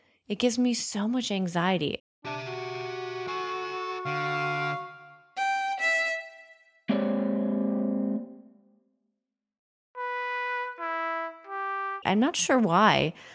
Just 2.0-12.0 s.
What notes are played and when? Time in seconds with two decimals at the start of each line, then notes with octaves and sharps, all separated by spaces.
2.25 D4 G4 E5
2.45 F#4
3.27 A4 G#5 C#6
4.05 D3 F5
5.37 G5
5.80 E5
6.89 G#3 A#3 C4 G4 C#5 D5
9.98 B4
10.80 E4
11.47 G4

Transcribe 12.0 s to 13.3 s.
I'm not sure why.